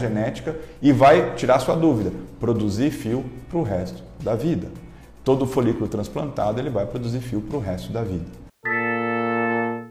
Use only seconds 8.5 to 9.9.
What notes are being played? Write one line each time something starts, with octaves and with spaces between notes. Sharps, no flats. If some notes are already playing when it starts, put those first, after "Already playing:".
A#2 A4 D#6 A6 B6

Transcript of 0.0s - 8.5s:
genética e vai tirar sua dúvida, produzir fio para o resto da vida. Todo folículo transplantado ele vai produzir fio para o resto da vida.